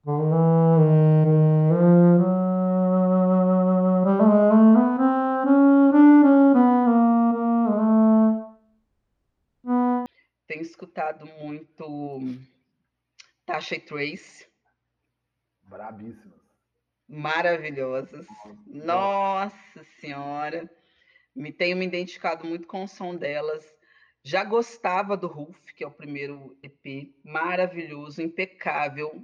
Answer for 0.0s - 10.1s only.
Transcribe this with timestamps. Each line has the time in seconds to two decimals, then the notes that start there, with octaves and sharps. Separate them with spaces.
0.06 D3
0.19 D#3
0.32 E3
0.79 D#3
1.25 D#3
1.71 F3
2.19 F#3
4.05 G3
4.20 A3
4.29 G#3
4.52 A3
4.75 B3
4.98 C4
5.46 C#4
5.93 D4
6.24 C#4
6.55 B3
6.86 A#3
7.32 A#3
7.69 G#3
7.79 A3
9.66 B3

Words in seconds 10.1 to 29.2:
Tenho escutado muito Tasha e Trace. Brabíssimas. Maravilhosas. Nossa Senhora. Me tenho me identificado muito com o som delas. Já gostava do Roof, que é o primeiro EP, maravilhoso, impecável.